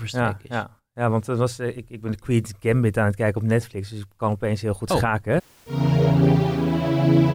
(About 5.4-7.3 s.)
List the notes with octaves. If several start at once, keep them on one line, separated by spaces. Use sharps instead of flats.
E2 C#3 E3 A#4
G4
E4